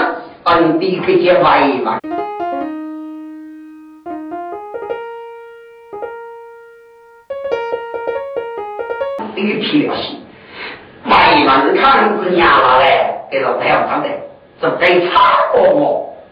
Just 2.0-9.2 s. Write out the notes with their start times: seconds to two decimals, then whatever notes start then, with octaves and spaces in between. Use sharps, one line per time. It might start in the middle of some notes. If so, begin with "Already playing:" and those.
2.04 D#4
2.11 F4
2.18 G#4
2.40 F4
2.52 C#4
2.61 D#4
4.06 F4
4.10 D#4
4.31 F4
4.52 G#4
4.74 A#4
4.82 G#4
4.90 A#4
5.93 G#4
6.02 A#4
7.30 C#5
7.44 C#5
7.52 A#4
7.72 A#4
7.94 A#4
8.07 A#4
8.15 C#5
8.36 A#4
8.57 G#4
8.79 A#4
8.90 A#4
9.00 C#5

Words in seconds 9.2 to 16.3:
的漂戏，外文看是伢嘞，给他太好看的，这该差过我。